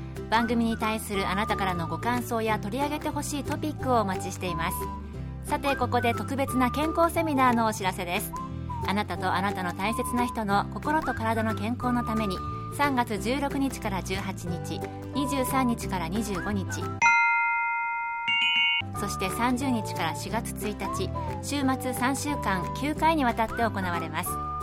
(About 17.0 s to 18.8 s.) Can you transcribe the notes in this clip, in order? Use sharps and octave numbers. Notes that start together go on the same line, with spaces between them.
A#5 F6 C7 D#7
C#7 F7
D#7 F#7
C#7 F7